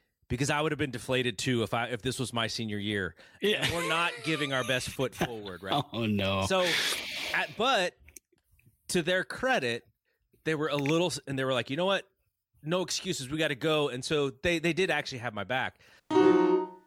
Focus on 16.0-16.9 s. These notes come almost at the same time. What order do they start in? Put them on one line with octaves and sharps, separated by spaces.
D#4 F#4 F3 F#3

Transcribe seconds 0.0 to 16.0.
Because I would have been deflated too if I if this was my senior year. Yeah. We're not giving our best foot forward, right? Oh no. So, at, but to their credit, they were a little, and they were like, you know what? No excuses. We got to go. And so they they did actually have my back,